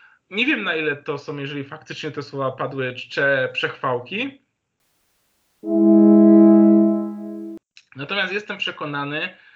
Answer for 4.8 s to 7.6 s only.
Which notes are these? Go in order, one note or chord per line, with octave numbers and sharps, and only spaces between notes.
G#3 E4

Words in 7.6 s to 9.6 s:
Natomiast jestem przekonany,